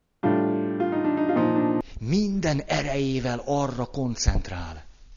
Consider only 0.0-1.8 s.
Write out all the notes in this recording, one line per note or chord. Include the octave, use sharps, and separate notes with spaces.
A2 G3 D4 F4
F4
D#4
D4
D#4
F4
A#2 F3 D#4
D4